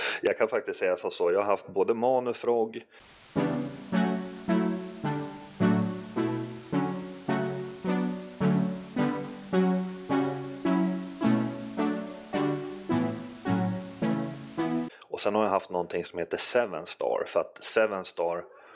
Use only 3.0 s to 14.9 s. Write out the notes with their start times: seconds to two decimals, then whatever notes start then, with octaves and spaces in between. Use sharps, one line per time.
3.36 C#3 E3 G3 B3 D4
3.92 F#3 A3 C#4 F#4
4.48 F#3 A3 E4
5.04 D3 G3 D4
5.60 A2 F#3 A3 D4 F#4
6.16 B2 A3 E4
6.72 D3 F#3 C#4
7.28 C#3 F#3 A3 C#4 F#4
7.84 F#3 B3 D4
8.41 D3 F#3 A3 C#4
8.96 D3 G3 B3
9.53 F#3 C#4 F#4
10.09 C#3 G3 C#4 F#4
10.65 F#3 C#4 E4
11.21 B2 A3 C#4 E4
11.77 F#3 A3 D4
12.33 D3 G3 D4 F#4
12.89 A2 E3 B3 E4
13.45 A2 F#3 C#4 F#4
14.02 C#3 E3 A3 C#4
14.57 E3 B3 E4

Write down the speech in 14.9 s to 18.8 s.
och sen har jag haft någonting som heter Seven Star. För att Seven Star